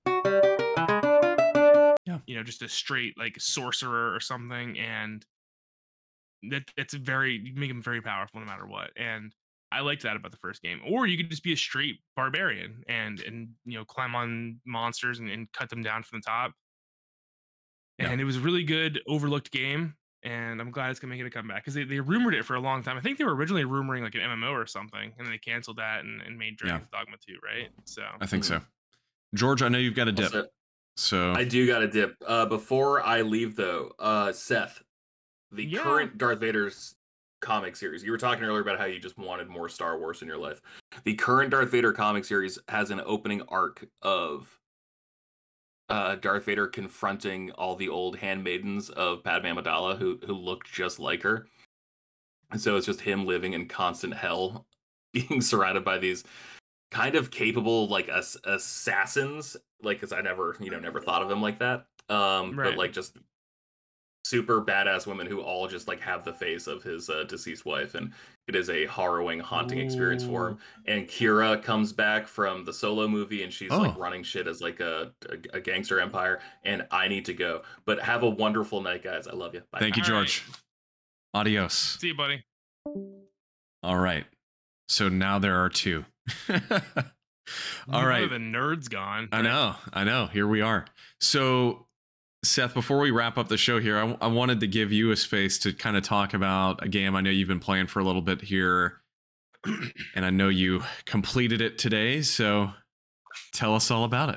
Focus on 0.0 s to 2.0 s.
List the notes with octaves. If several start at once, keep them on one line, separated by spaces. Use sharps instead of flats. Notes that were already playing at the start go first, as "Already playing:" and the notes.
F#4
G3
G4
A#4
E3
G#3
D4
F4
E5
D4
D4